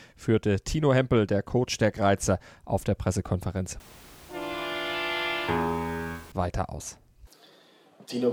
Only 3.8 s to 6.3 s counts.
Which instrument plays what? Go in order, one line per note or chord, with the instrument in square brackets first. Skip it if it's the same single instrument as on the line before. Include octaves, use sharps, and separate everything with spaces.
[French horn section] E3 D4 F4
[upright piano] E2 G#4